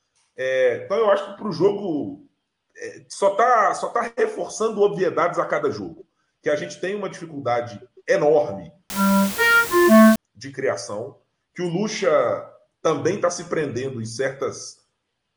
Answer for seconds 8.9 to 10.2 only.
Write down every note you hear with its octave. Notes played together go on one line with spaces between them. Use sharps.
G3
A#4
F4
A3